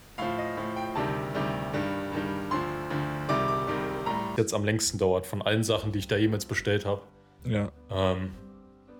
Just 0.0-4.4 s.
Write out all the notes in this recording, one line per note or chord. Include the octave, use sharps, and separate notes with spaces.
A2 F3 F5
D#5
A2 F3
G5
D2 C3 D#3 G3 A5
D2 C3 D#3 G3
G2 D#3 G3
G2 D#3 G3
D2 D3 F3 C6
D2 D3 F3
C2 C3 D#3 G3 D6
D6
C2 C3 D#3 G3
A2 G3 A#5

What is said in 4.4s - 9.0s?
jetzt am längsten dauert, von allen Sachen, die ich da jemals bestellt habe. Ja. Ähm,